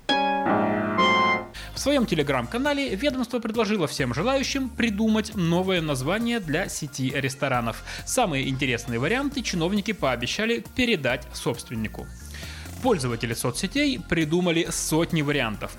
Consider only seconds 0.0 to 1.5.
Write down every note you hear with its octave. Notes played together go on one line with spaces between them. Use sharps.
G3 C#4 G#5
A#1 G#2
F#3 A3 C4 C6